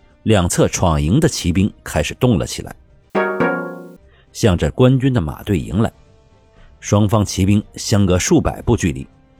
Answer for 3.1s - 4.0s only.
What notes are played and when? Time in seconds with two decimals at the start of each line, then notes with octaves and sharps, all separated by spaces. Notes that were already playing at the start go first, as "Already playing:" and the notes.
3.15 G3 D#4 F#4 G#4 A#4 C#5
3.40 F3 B3 C#4 A#4 C#5